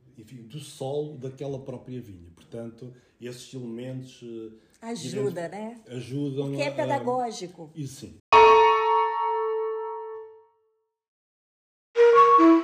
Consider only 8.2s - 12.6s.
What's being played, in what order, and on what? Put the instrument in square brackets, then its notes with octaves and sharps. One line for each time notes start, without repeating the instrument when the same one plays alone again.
[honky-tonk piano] A4 A#5 C#6 D#7
[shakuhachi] A#4
C#6
E4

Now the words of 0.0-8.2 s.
enfim, do solo daquela própria vinha. Portanto, esses elementos Ajuda, né? Ajudam. Porque é pedagógico. A, sim.